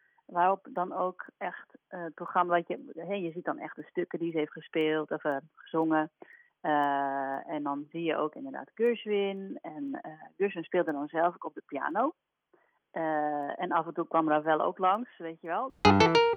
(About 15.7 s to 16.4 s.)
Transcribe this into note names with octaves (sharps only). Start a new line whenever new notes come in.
G2 G#4
E3 A4
A#4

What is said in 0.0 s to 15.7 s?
Waarop dan ook echt uh, het programma, je, je ziet dan echt de stukken die ze heeft gespeeld of uh, gezongen. Uh, en dan zie je ook inderdaad Gershwin. En Gershwin speelde dan zelf ook op de piano. en af en toe kwam Ravel ook langs, weet je wel.